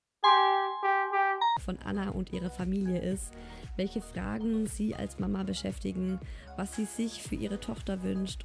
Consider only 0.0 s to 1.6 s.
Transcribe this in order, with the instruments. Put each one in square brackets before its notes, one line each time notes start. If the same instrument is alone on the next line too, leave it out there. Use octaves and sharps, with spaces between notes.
[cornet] G4 [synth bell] G#5 C6
[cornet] G4
G4
[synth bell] A#5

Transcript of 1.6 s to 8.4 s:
von Anna und ihrer Familie ist, welche Fragen sie als Mama beschäftigen, was sie sich für ihre Tochter wünscht